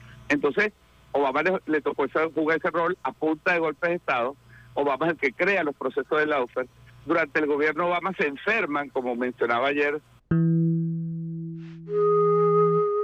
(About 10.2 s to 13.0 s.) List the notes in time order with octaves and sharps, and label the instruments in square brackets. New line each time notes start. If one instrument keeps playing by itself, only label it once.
[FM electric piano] E3
[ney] G#4